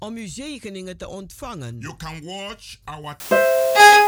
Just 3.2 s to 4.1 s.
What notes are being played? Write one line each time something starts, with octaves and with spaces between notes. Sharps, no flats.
C5 E5
G#4 G#5